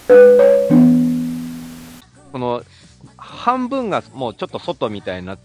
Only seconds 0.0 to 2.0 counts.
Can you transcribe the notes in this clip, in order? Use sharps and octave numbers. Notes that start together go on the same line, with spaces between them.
G#3 D4 B4
C#5
E3 B3 D4